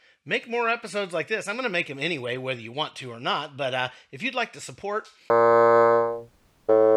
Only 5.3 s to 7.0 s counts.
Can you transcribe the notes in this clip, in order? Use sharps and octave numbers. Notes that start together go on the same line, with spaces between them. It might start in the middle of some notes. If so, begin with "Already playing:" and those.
Already playing: A#2
A2